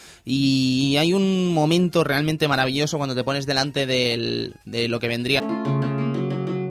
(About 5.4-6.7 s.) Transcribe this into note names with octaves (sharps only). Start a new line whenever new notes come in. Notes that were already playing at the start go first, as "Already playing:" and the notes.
Already playing: A3 C#4
F4
C#3
C#3
A#3
F#3
F#3
F#3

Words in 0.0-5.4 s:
y hay un momento realmente maravilloso cuando te pones delante del- de lo que vendría